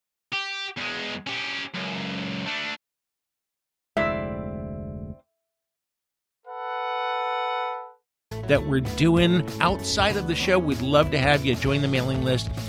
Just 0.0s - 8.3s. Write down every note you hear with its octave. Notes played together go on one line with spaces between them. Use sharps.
G4
E2 G#3
C#4 G4
C#2 F#2
A3 D4
F1 D2 G#3 C4 E4 D5 E5
A4 B4 F#5